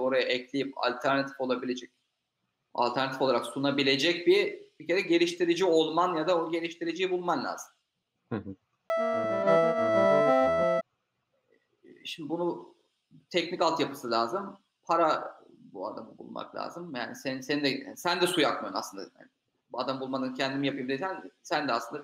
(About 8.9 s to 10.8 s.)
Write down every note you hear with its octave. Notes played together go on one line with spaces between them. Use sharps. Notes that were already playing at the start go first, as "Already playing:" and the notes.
Already playing: E5
A#3
A2
G3
E3 E5
A#3
A2
G3
D3
C4
E2
F3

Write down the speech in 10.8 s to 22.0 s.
Şimdi bunu teknik altyapısı lazım. Para bu adamı bulmak lazım. Yani sen sen de sen de su yakmıyorsun aslında. Yani bu adam bulmanın kendim yapayım desen sen de aslında